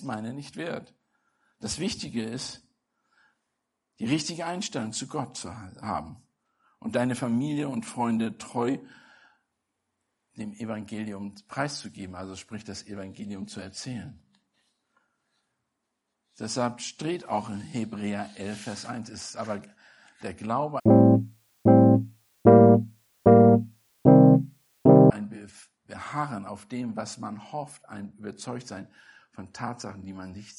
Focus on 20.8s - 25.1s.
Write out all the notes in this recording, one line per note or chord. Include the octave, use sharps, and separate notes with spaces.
A2 G3 C4
A2 G3 C4
A2 G3 A#3
A2 G3 A#3
C3 D#3 G3 C4
C3 D#3 G3 C4